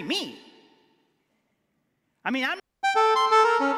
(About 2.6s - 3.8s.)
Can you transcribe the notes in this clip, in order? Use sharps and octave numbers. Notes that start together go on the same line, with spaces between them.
G5
A4
C6
A4
A#4
C#4